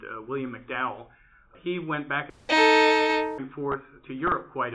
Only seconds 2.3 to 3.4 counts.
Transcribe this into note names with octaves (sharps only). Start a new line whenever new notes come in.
D#4 A4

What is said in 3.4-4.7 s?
and forth to Europe quite